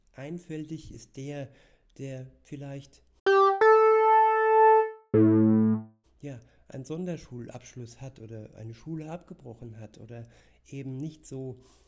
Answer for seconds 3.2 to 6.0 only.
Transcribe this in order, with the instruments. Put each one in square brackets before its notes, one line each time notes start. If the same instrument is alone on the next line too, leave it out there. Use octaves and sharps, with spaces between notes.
[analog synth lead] G4
A4
A2